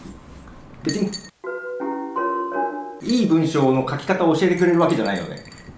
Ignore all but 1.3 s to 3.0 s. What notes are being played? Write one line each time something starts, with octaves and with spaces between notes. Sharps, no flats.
F#4 B4
C#4 E4 G4
F4 A#4 C#5 C6
D4 F#4 A#4 C#5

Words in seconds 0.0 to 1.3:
別に